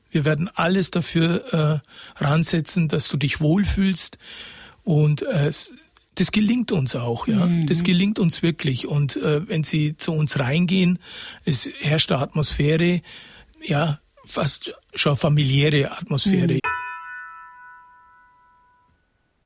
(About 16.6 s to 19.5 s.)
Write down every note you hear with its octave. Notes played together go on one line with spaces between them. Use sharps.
B5 E6 F#6 A6 D#7